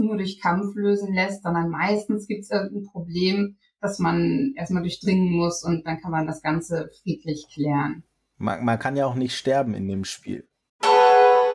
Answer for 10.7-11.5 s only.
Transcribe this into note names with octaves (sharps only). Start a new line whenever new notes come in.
G#4 A4 B4 C#5 F#5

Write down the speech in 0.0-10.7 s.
nur durch Kampf lösen lässt, sondern meistens gibt es irgendein Problem, das man erstmal durchdringen muss und dann kann man das Ganze friedlich klären. Man, man kann ja auch nicht sterben in dem Spiel.